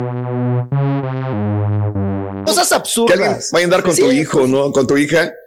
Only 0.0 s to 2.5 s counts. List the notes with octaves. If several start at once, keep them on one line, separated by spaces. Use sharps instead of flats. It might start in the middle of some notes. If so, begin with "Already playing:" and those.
Already playing: B2
C#3
C3
G#2
G2